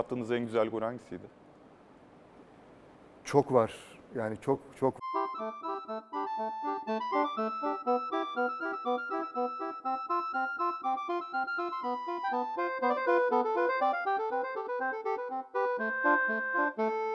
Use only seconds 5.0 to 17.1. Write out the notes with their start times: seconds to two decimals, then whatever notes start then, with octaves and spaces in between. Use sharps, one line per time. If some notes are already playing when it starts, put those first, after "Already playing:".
Already playing: C6
5.14 E4 G4
5.35 E6
5.38 A3 D6
5.63 E4 G4 E6
5.88 A3 E6
6.13 D4 G4 B5
6.26 A5
6.38 A3
6.63 D4 G4
6.87 A3 A5
7.00 B5
7.12 D4 G4 C6
7.24 D6
7.37 A3 E6
7.62 D4 G4
7.86 B3 E6
8.12 E4 G4 D6
8.36 B3 F6
8.48 E6
8.60 E4 G4 F6
8.73 E6
8.85 B3 D6
8.98 F6
9.10 E4 G4 E6
9.22 E6
9.35 B3 E6
9.60 E4 G4
9.85 C4 E6
10.09 F4 E6
10.34 C4 F6
10.59 F4 E6
10.84 C4 D6
10.97 D6
11.09 F4 C6
11.21 E6
11.33 C4 F6
11.47 F6
11.58 F4 E6
11.72 C6
11.83 B3 B5
12.07 F4
12.24 G5
12.32 B3 A5
12.57 F4 C5
12.82 B3 C5
12.90 D5
12.96 C5
13.06 F4 B4
13.31 B3 A4
13.45 A4
13.56 F4 B4
13.69 C5
13.81 C4 D5
13.93 F5
14.06 G4 G5
14.18 A4
14.31 C4 B4
14.43 C5
14.55 G4 A4
14.68 B4
14.80 C4 C5
14.92 A4
15.05 G4 A4
15.17 B4
15.30 C4
15.54 G4 B4
15.79 A3 C5
16.04 D4 F4
16.29 A3
16.54 D4 F4
16.78 A3 A4